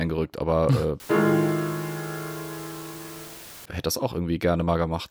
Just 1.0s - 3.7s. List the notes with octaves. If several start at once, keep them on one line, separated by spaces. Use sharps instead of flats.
A2 D#3 G#3 A3 F4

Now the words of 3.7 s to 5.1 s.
äh, hätte das auch irgendwie gerne mal gemacht,